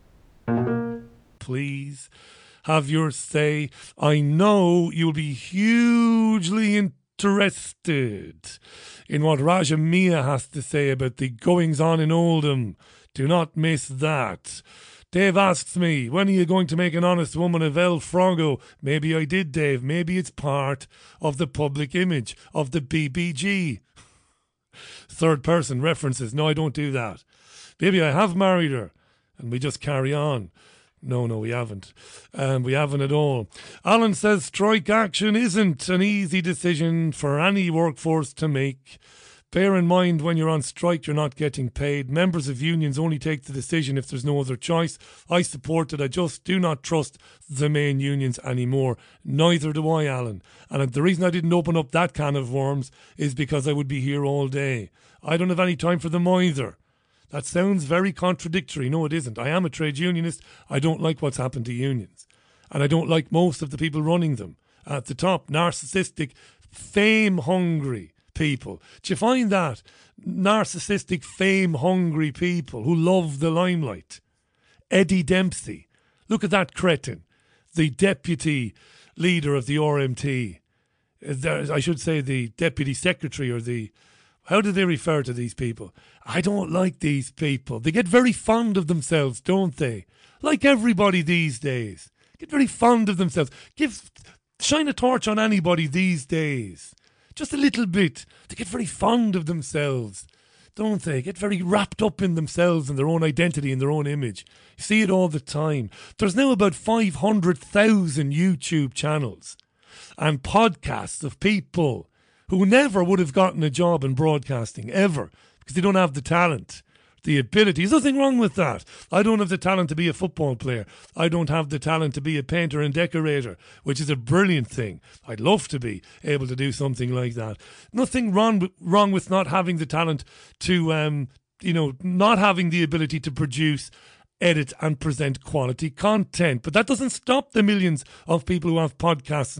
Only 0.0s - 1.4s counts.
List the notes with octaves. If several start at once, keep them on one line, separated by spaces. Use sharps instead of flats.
A#2
B2
A#3